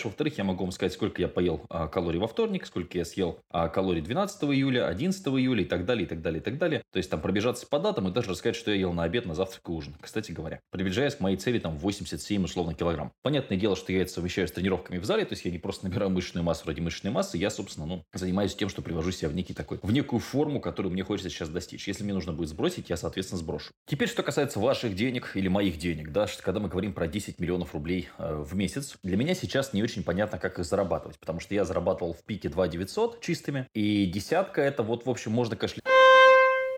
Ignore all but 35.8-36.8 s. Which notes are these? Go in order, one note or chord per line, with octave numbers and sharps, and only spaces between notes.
C5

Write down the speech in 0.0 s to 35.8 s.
Во-вторых, я могу вам сказать, сколько я поел а, калорий во вторник, сколько я съел а, калорий 12 июля, 11 июля и так далее, и так далее, и так далее. То есть там пробежаться по датам и даже рассказать, что я ел на обед, на завтрак и ужин. Кстати говоря, приближаясь к моей цели там 87 условно килограмм. Понятное дело, что я это совмещаю с тренировками в зале, то есть я не просто набираю мышечную массу ради мышечной массы, я, собственно, ну, занимаюсь тем, что привожу себя в некий такой, в некую форму, которую мне хочется сейчас достичь. Если мне нужно будет сбросить, я, соответственно, сброшу. Теперь, что касается ваших денег или моих денег, да, когда мы говорим про 10 миллионов рублей э, в месяц, для меня сейчас не очень понятно, как их зарабатывать, потому что я зарабатывал в пике 2 900 чистыми, и десятка это вот, в общем, можно, конечно,